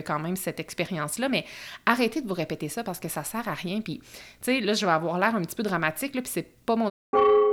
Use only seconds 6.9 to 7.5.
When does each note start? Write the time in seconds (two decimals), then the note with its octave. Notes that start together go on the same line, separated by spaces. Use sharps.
7.13 C#4 G#4 C5 G5 C#6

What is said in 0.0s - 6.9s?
quand même cette expérience-là, mais arrêtez de vous répéter ça parce que ça sert à rien. Puis, tu sais, là, je vais avoir l'air un petit peu dramatique, là, puis c'est pas mon